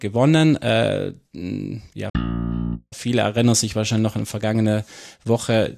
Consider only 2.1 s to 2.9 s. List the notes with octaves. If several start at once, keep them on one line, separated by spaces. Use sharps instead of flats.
A#1